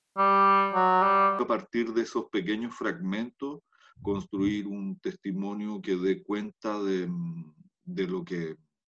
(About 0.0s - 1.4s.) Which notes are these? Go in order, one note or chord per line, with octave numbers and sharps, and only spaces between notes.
G3
F#3
G3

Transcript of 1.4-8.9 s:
a partir de esos pequeños fragmentos construir un testimonio que dé cuenta de, lo, que,